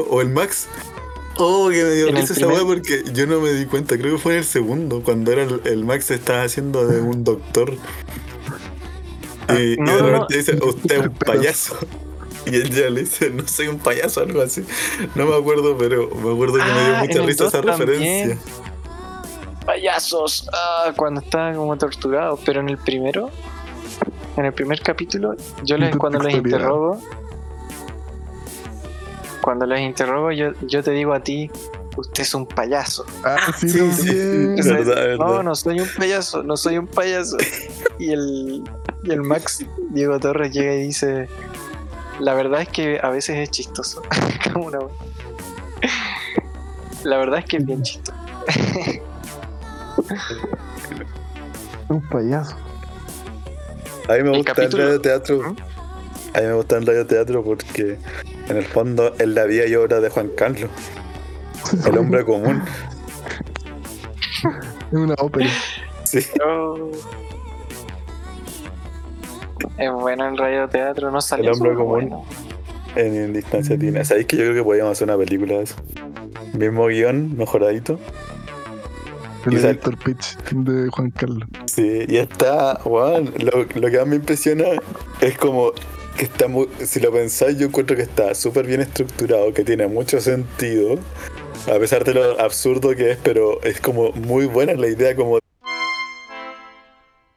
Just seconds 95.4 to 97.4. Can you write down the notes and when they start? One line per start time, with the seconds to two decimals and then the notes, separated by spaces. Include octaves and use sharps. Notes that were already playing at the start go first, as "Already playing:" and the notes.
95.64 B3 E4 C6
96.25 A3 C4 E4